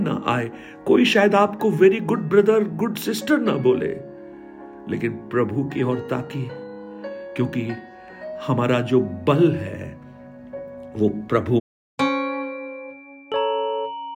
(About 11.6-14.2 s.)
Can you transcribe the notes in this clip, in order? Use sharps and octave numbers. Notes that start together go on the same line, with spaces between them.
C#4 C5 D7
A4 C#5 A#5 F#7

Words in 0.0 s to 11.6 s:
ना आए, कोई शायद आपको very good brother good sister ना बोले। लेकिन प्रभु की ओर ताकी, क्योंकि हमारा जो बल है, वो प्रभु